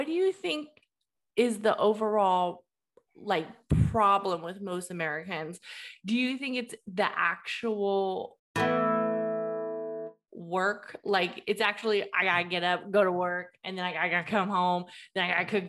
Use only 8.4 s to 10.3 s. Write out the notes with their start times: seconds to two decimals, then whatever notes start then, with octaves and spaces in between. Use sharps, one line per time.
8.56 E3 A3 B3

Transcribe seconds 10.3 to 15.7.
work? Like it's actually I gotta get up, go to work, and then I, I gotta come home, then I gotta cook